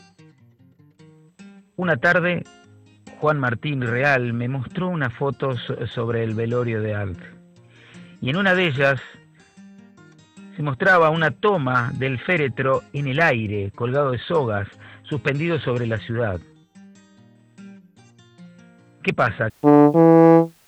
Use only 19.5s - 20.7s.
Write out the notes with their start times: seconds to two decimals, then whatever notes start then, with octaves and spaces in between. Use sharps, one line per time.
19.64 D3
19.95 E3